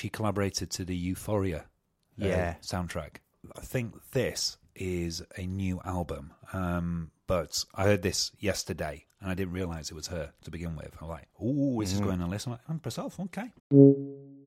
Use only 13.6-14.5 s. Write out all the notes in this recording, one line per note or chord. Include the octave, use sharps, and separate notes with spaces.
C#3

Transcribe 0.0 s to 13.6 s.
she collaborated to the Euphoria uh, Yeah. soundtrack. I think this is a new album, um, but I heard this yesterday and I didn't realise it was her to begin with. I'm like, oh, this is Mhm. going on list. I'm like, Empress of, okay,